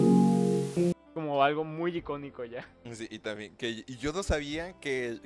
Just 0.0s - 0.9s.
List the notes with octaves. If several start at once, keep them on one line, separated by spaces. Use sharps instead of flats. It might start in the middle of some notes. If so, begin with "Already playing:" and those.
Already playing: C#3 F#3 A#3 F4 G#4
F3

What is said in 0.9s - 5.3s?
como algo muy icónico ya. Sí, y también, que y yo no sabía que,